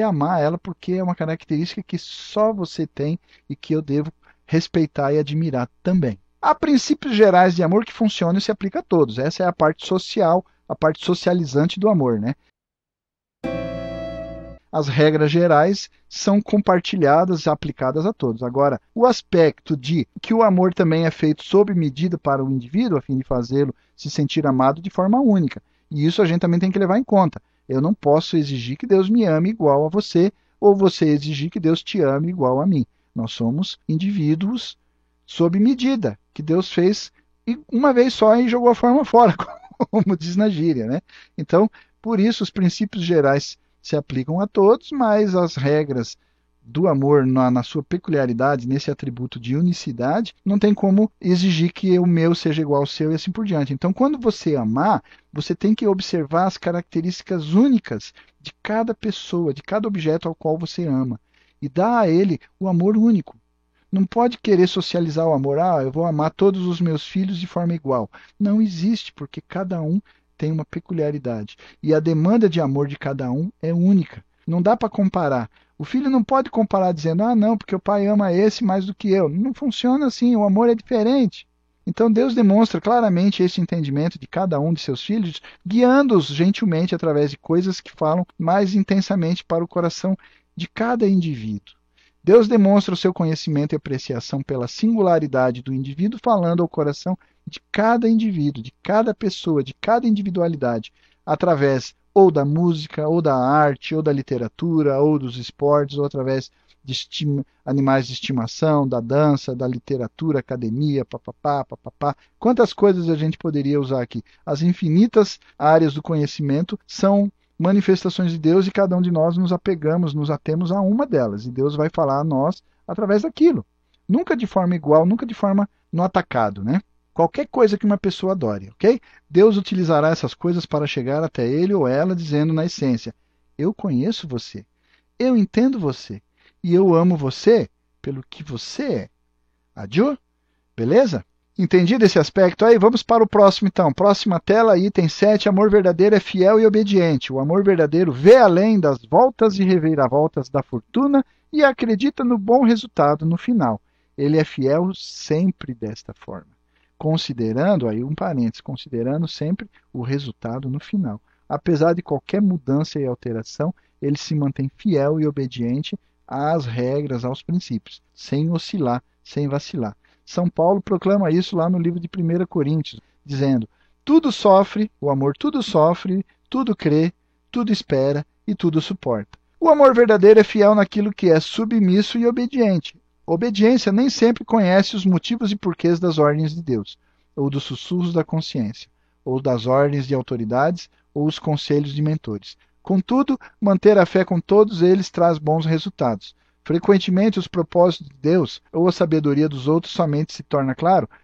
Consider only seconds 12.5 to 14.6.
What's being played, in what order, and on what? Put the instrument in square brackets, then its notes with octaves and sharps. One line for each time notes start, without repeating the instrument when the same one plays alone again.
[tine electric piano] A#1 C#5 [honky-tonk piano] D#3 E3 E4 [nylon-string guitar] C4 [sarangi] E5